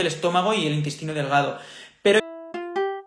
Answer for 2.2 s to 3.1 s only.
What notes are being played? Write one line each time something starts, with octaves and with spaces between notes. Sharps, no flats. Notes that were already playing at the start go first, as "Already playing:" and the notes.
Already playing: E4
F4
G4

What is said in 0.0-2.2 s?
el estómago y el intestino delgado. Pero